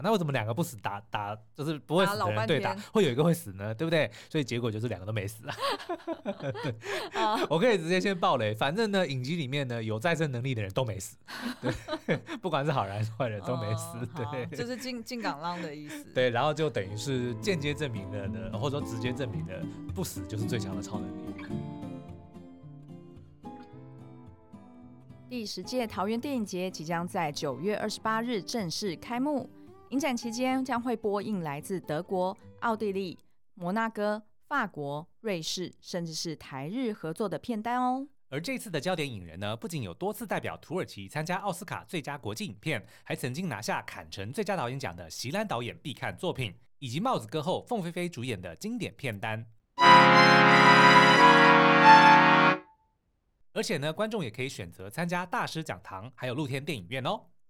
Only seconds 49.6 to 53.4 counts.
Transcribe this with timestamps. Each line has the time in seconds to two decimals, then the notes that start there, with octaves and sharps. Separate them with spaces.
49.80 C#3 F3 G#3 C4 B5
50.14 C6
50.48 B5
51.15 D#3 F#3 A#3 C#4
51.84 A5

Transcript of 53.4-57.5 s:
而且呢，观众也可以选择参加大师讲堂，还有露天电影院哦。